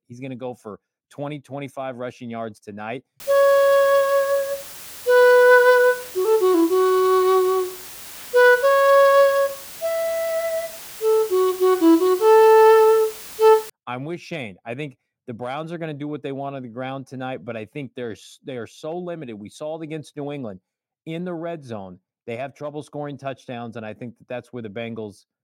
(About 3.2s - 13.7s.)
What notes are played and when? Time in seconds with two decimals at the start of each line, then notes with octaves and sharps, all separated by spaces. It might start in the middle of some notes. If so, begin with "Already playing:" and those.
3.27 C#5
5.06 B4
6.15 F#4
6.25 A4
6.40 F#4
6.54 E4
6.69 F#4
8.34 B4
8.62 C#5
9.82 E5
11.01 A4
11.30 F#4
11.60 F#4
11.80 E4
12.00 F#4
12.20 A4
13.39 A4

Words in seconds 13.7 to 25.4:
I'm with Shane. I think the Browns are going to do what they want on the ground tonight, but I think they're they are so limited. We saw it against New England in the red zone. They have trouble scoring touchdowns, and I think that that's where the Bengals